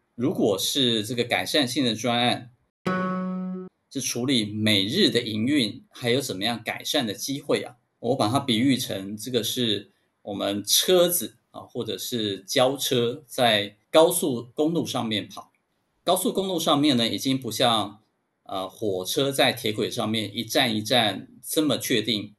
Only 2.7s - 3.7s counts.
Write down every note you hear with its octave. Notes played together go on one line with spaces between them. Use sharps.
F#3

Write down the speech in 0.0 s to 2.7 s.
如果是这个改善性的专案，